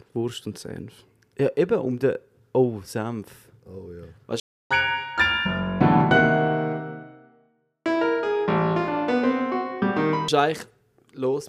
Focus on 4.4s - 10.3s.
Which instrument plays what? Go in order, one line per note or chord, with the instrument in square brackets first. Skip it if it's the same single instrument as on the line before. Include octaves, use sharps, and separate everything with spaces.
[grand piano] A#5 F#6 G#6 C#7 D7 F7
F6 G#6 A6 D7 F7
F#1
B1 B2 D3 E3 G3 A3
C3 D#3 A#3 E5 F#5 F#6
[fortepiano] E4
A#4
G#4
A1
F4
D4
B3
C4
F#4
G3
D#3
B5